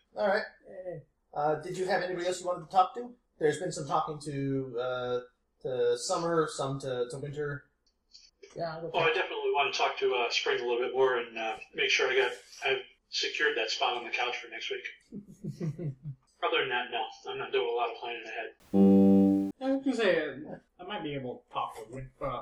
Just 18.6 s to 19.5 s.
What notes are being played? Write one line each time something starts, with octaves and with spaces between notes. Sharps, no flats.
G2